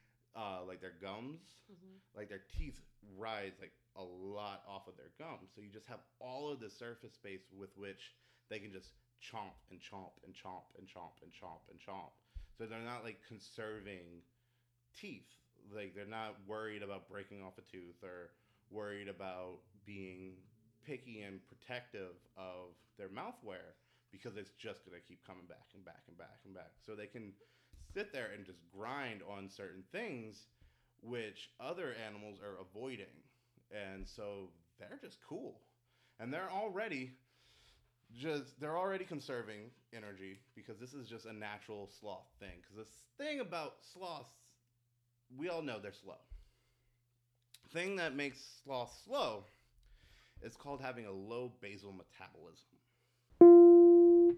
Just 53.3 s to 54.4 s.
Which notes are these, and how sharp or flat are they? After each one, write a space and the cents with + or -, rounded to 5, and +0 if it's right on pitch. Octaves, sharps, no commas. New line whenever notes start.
F4 -20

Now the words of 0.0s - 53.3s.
uh, like their gums, hmm like their teeth rise like a lot off of their gums. So you just have all of the surface space with which they can just chomp and chomp and chomp and chomp and chomp and chomp. So they're not like conserving teeth. Like they're not worried about breaking off a tooth or worried about being picky and protective of their mouthware because it's just going to keep coming back and back and back and back. So they can sit there and just grind on certain things which other animals are avoiding. And so they're just cool. And they're already just they're already conserving energy because this is just a natural sloth thing. Because this thing about sloths, we all know they're slow. Thing that makes sloths slow is called having a low basal metabolism.